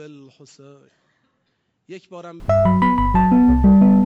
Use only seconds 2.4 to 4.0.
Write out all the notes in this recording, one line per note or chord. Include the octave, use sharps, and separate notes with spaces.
G2 E5
F#3 B5
B3 B5
G1 B5
F#3 A5
B3
C2
G3
B3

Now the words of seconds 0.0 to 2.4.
الحسين. یک بارم